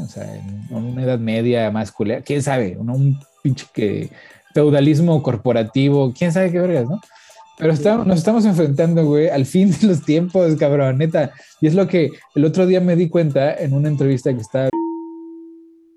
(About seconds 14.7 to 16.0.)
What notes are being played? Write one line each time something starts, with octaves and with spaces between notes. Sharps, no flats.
E4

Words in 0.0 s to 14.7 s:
O sea, en, una edad media masculina, quién sabe, un pinche que feudalismo corporativo, quién sabe qué vergas, ¿no? Pero estamos, nos estamos enfrentando, güey, al fin de los tiempos, cabrón, neta. Y es lo que el otro día me di cuenta en una entrevista que estaba